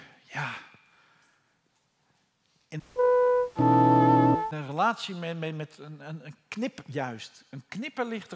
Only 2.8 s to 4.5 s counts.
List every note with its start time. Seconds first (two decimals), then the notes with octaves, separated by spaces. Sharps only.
2.98 B4
3.59 B2 E3 C#4 D#4 A4